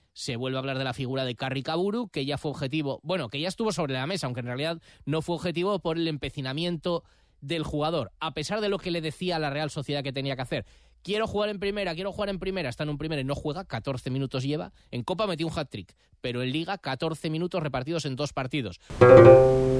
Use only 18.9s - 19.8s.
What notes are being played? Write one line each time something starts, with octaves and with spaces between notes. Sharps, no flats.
B2
C3
A#2
C3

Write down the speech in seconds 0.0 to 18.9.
Se vuelve a hablar de la figura de Carri Kaburu, que ya fue objetivo, bueno, que ya estuvo sobre la mesa, aunque en realidad no fue objetivo por el empecinamiento del jugador, a pesar de lo que le decía a la Real Sociedad que tenía que hacer quiero jugar en primera, quiero jugar en primera, está en un primera y no juega, 14 minutos lleva. En Copa metió un hat-trick, pero en Liga 14 minutos repartidos en dos partidos.